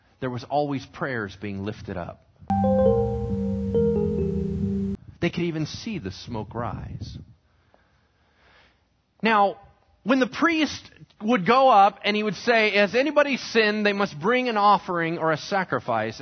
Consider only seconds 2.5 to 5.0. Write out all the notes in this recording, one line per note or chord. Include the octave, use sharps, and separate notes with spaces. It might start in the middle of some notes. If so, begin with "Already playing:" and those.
Already playing: G2 G3 G5
C5
C5
C2 A#2 G#3 A#4
G#2 G3
F2 E3 G#3 A#4
G#4
E2 E3 G3 G4
G#2 G3